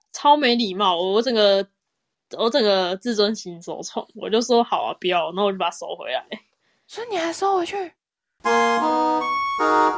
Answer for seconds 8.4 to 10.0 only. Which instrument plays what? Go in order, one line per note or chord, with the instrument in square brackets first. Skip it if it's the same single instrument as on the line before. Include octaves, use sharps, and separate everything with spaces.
[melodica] A#3 F4 G#5 C6
B3 D#4
C#6
D#4 F#4 G#4 A#4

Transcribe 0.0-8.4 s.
超没礼貌。我整个我整个自尊心受创，我就说好啊，不要，然后我就把它收回来。所以你还收回去？